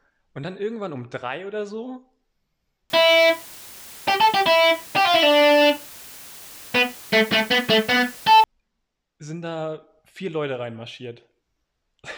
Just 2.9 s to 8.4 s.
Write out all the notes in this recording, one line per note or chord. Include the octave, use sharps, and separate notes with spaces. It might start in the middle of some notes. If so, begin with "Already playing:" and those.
E4
G4
A4
G4
E4
G4
F4
E4
D4
B3
A3
A3
B3
A3
B3
A4